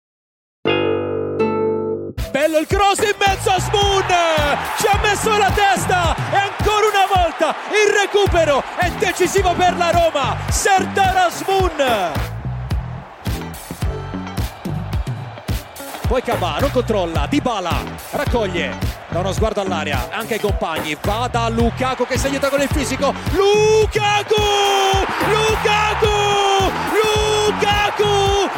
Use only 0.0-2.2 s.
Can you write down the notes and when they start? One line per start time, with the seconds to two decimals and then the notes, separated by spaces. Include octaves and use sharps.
0.65 G1 A4 F5 G#5
1.39 A3 A4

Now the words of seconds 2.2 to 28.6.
Bello il cross in mezzo a Spoon! Ci ha messo la testa e ancora una volta il recupero è decisivo per la Roma. Serdara Spoon! Poi Cabà controlla, Dybala raccoglie da uno sguardo all'aria anche ai compagni. Va da Lukaku che si aiuta con il fisico. Lukaku! Lukaku! Lukaku!